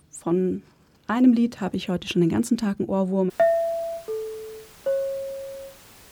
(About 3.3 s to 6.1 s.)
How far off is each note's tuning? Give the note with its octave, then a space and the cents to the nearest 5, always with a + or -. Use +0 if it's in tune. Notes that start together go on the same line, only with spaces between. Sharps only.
E5 +25
A4 -10
C#5 -30